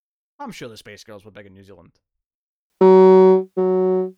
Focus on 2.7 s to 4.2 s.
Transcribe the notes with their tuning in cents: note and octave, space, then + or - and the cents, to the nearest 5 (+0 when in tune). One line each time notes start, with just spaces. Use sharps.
F#3 +25
F#3 +5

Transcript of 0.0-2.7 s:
I'm sure the Spice Girls were big in New Zealand.